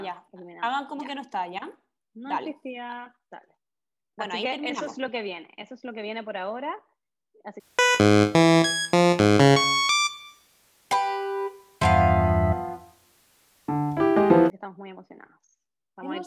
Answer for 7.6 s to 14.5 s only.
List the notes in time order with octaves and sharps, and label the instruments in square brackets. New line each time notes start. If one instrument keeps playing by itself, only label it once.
[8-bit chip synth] B4
G#2
E3
G#6
F3
G#2
C#3
C#6
D6
[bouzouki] G4 B4
[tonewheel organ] E2 G2 E5 [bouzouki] F3 B3 F5
[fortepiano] D3
E4 G4
G#3 G4 D#5
E3 F3 B3